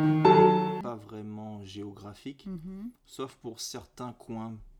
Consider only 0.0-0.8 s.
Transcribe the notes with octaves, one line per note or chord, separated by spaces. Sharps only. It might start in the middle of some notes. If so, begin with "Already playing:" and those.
Already playing: D#3
F#3 A4 A5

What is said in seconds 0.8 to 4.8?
pas vraiment géographiques, mhm. sauf pour certains coins.